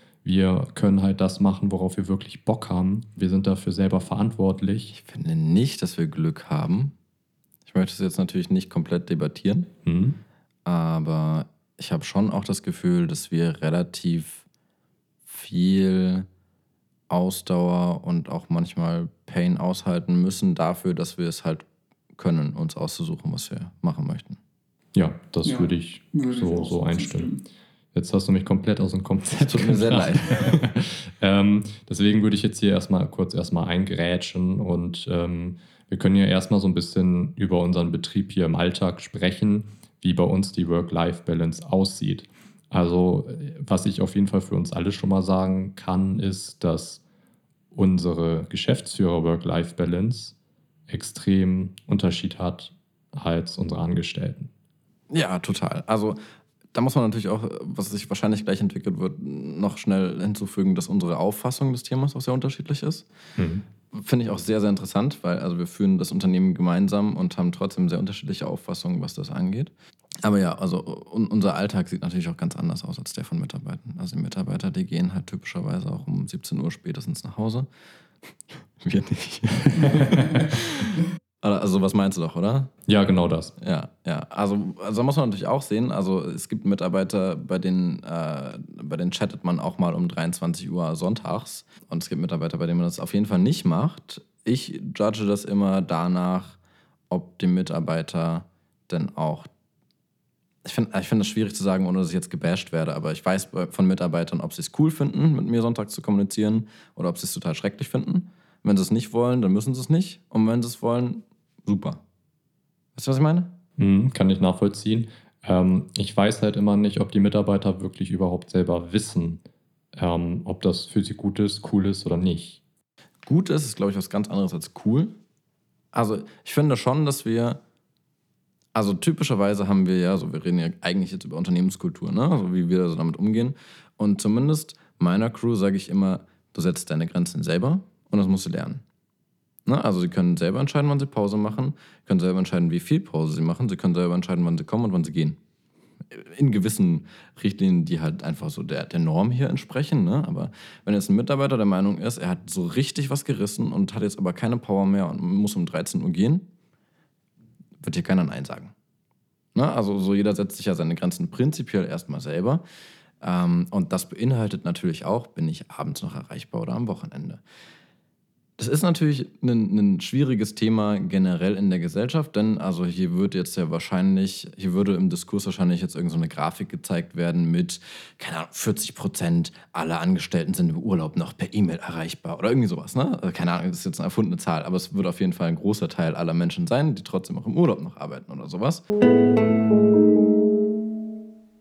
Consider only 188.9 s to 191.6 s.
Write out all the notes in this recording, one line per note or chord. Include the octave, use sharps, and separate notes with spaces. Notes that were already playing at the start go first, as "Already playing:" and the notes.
Already playing: G#3
A2 B3
A2
A3
A2
G#3
D#4
G#3